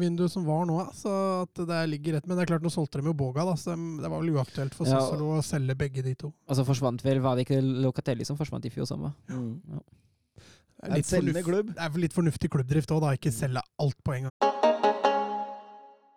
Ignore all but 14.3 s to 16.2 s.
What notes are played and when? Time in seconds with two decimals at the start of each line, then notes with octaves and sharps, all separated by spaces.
14.41 G#3 C#4
14.63 A#3 D#4
14.83 G#3 C#4
15.04 G#3 C#4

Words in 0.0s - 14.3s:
vinduet som var nå? Så at det ligger rett, Men det er klart, nå solgte de jo Boga, da, så det var vel uaktuelt for Ja, Sassolo å selge begge de to. Og så forsvant vel, var det ikke Locatelli som forsvant i fjor sommer? Det Det er selgende klubb. Det er litt fornuftig klubbdrift òg, da. Ikke selge alt på en